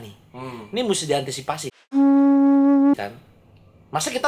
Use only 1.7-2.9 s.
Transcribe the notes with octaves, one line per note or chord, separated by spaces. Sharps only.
C#4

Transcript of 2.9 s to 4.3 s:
kan. Masa kita